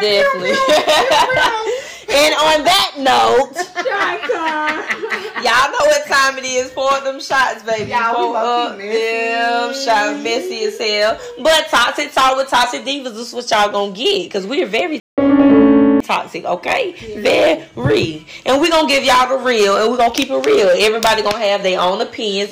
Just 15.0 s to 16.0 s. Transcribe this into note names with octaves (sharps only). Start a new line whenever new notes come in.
C#4
D4
C#4
A3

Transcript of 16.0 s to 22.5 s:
toxic, okay? Very. And we gonna give y'all the real, and we gonna keep it real. Everybody gonna have their own opinions.